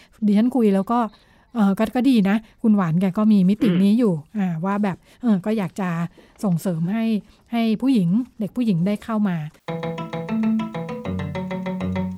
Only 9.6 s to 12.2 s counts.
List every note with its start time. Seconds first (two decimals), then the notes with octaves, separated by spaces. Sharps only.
9.68 E3
9.83 E3
9.98 E4
10.13 E3
10.29 A3
10.43 A3
10.60 E4
10.75 E3
10.89 B3
11.05 F#2
11.19 D3
11.35 F#3
11.51 F#3
11.66 F#3
11.81 F#2
11.96 F#3